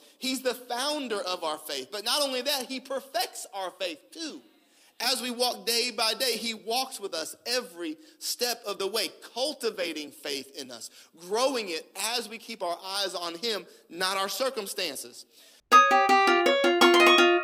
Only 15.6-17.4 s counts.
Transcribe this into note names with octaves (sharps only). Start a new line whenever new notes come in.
C#5 D#6
G4
G4
F4
C#5
F4
F4 C#6
C6
D#5
C#6
F4